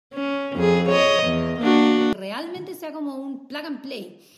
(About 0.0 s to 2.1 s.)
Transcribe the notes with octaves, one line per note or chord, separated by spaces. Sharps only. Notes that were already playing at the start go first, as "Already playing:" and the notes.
C#4
F2 G#4
C#5 D#5
E2
A#3 D4 F#4